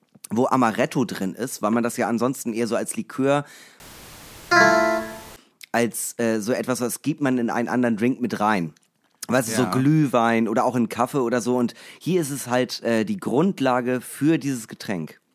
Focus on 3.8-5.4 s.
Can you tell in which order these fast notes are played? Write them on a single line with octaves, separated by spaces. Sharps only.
F4 E4 A3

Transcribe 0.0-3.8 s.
wo Amaretto drin ist, weil man das ja ansonsten eher so als Likör,